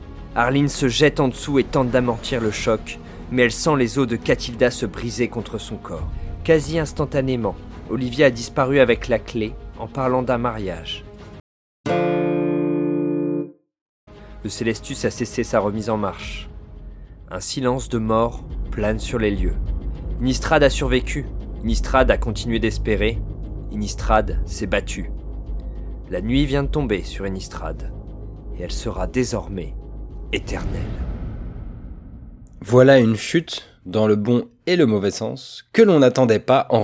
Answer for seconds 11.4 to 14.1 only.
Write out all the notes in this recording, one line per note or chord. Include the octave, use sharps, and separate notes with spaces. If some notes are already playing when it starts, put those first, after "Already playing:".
D3 F3